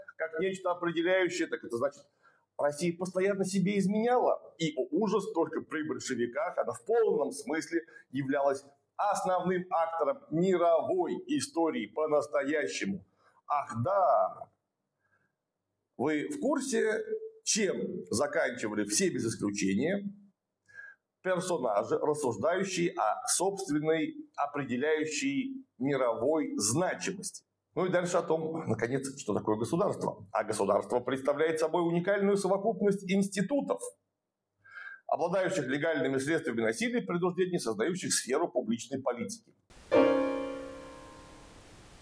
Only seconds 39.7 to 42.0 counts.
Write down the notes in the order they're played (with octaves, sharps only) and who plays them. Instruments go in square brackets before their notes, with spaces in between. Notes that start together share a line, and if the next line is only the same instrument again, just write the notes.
[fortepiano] C#4 D#4 F4 A#4 C5 D5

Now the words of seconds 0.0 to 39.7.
как нечто определяющее, так это значит Россия постоянно себе изменяла, и, о ужас, только при большевиках она в полном смысле являлась основным актором мировой истории по-настоящему. Ах да, вы в курсе, чем заканчивали все без исключения персонажи, рассуждающие о собственной определяющей мировой значимости. Ну и дальше о том, наконец, что такое государство. А государство представляет собой уникальную совокупность институтов, обладающих легальными средствами насилия предупреждения, создающих сферу публичной политики.